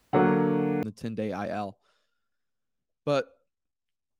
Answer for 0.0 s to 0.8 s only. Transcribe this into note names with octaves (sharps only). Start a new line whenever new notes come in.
D3 F#3 A#3 F#5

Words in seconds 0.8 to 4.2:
the 10 day IL. But